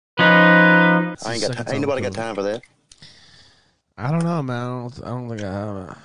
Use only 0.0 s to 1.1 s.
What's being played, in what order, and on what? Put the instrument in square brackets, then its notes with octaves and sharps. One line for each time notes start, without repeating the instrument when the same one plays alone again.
[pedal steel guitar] F3 C#4 D#4 [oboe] B4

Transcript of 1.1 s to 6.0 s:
I ain't got. second Ti- ain't nobody got time time for that. I don't know, man. I don't, I don't think I have it.